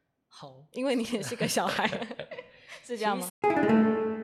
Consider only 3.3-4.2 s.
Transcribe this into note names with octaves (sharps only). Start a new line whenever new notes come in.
G#4
E4
D4
G#3
A3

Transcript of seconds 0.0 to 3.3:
好，因为你也是个小孩，是这样其吗？